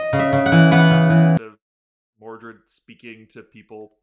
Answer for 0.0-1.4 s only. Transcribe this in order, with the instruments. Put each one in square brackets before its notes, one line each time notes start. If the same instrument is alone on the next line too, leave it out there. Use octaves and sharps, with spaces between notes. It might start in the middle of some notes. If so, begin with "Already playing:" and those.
Already playing: [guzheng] D#5
C#3
E5
C#3
F#5
E3
B3 F#5
C#3
E3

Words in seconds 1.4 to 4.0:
of Mordred speaking to people